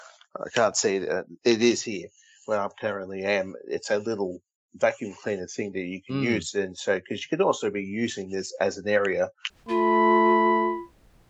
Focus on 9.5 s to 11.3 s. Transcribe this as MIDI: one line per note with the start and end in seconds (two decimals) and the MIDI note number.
9.69 10.76 57
9.69 10.78 65
9.69 10.86 83